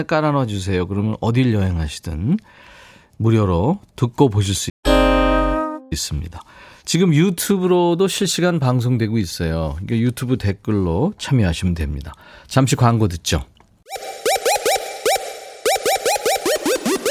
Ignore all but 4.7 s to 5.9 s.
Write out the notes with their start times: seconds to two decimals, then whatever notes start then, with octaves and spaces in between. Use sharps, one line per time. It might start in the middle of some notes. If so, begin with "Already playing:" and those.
4.85 F#1 C4 D4 D#4 G#4